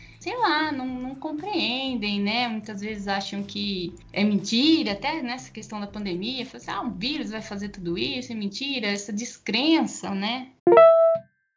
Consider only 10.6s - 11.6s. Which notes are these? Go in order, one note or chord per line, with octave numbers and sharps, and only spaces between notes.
F4
A#4
E5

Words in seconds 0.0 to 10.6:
sei lá, não, não compreendem, né? Muitas vezes acham que é mentira, até nessa questão da pandemia, falam assim, ah, um vírus vai fazer tudo isso, é mentira, essa descrença, né?